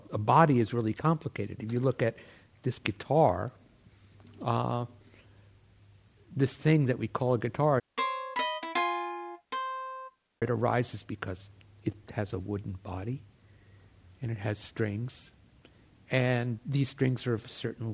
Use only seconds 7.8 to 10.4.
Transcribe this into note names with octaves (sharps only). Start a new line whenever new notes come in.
C5 C#5 D6
D#5 B5
E4
F4 G#5
C5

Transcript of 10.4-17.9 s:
it arises because it has a wooden body and it has strings and these strings are of a certain